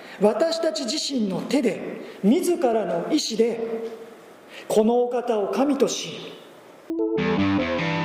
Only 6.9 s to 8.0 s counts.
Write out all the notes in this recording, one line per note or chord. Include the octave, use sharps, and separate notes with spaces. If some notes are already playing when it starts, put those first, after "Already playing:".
Already playing: E4
A4
E2 G3
G2 D4
E2 C5
G2 E3